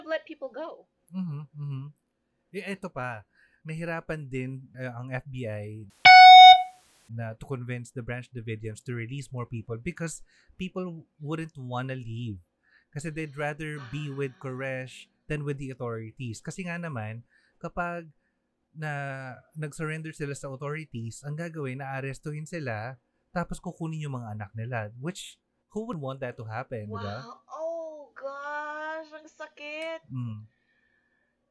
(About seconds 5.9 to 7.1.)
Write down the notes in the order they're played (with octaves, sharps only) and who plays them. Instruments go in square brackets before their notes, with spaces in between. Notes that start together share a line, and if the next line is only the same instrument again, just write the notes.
[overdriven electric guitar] F#5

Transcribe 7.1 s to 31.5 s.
na to convince the Branch Davidians to release more people because people wouldn't wanna leave. Kasi they'd rather be with Koresh than with the authorities. Kasi nga naman, kapag na nag-surrender sila sa authorities, ang gagawin, na-arrestuhin sila, tapos kukunin yung mga anak nila. Which, who would want that to happen? Wow. Oh, gosh. Ang sakit. Mm.